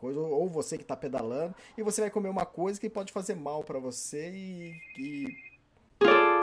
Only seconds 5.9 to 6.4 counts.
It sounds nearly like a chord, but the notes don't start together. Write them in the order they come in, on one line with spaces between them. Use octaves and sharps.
G#4 F4 D5 A4